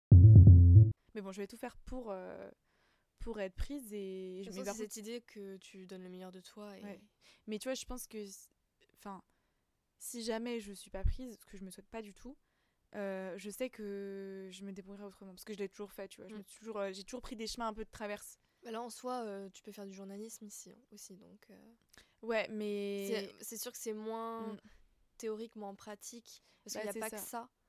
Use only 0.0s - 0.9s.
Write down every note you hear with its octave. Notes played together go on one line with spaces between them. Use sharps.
F2
A2
F2
F2
A2